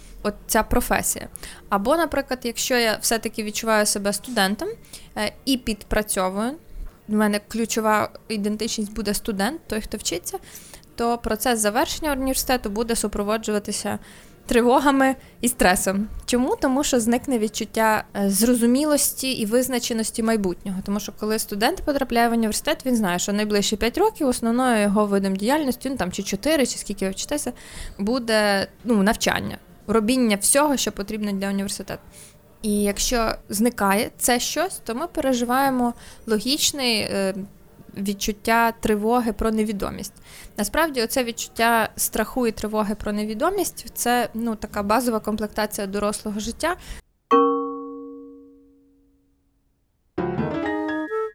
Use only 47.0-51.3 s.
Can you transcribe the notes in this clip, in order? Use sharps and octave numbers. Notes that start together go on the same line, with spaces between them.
C#4 A#4 C#6
C#2 F3 F#4
E2 D#3 A3
D4 E4
D#4 G#4 A#6
G#6
A4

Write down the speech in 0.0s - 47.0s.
от ця професія. Або, наприклад, якщо я все-таки відчуваю себе студентом е, і підпрацьовую, в мене ключова ідентичність буде студент, той, хто вчиться, то процес завершення університету буде супроводжуватися тривогами і стресом. Чому? Тому що зникне відчуття е, зрозумілості і визначеності майбутнього. Тому що коли студент потрапляє в університет, він знає, що найближчі 5 років основною його видом діяльності, ну там чи 4, чи скільки ви вчитеся, буде ну, навчання, робіння всього, що потрібно для університету. І якщо зникає це щось, то ми переживаємо логічний. Е, відчуття тривоги про невідомість. Насправді, оце відчуття страху і тривоги про невідомість це ну, така базова комплектація дорослого життя.